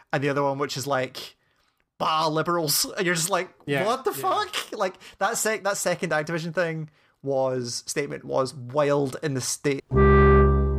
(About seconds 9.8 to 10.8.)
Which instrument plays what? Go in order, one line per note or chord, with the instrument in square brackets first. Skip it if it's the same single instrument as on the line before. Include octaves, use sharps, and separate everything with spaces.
[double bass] C#2 [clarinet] G4